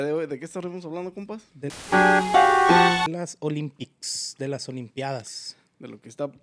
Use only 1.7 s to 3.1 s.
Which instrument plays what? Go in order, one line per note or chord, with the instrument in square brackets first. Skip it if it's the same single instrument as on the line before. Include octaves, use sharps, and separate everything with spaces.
[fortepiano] F#3 [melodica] D4 G4 G#5 [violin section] G#4
[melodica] F#4 G4 [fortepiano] F5 F#5
[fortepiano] F3 [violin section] F#5 A5 C#6